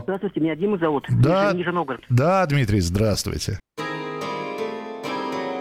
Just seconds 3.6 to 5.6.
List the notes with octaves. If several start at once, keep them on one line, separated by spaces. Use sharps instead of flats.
D#3 C4 E4 G#4 A#5
G3 G#3 C4 F4
A3
G3 A#3 C4 D#4 E4 G#4
F#3